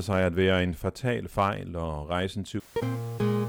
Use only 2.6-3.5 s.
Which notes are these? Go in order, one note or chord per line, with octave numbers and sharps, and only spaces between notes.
A#4
A#2 C4 C5
A#2 G#3 G#4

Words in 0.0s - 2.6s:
sig at være en fatal fejl, og rejsen til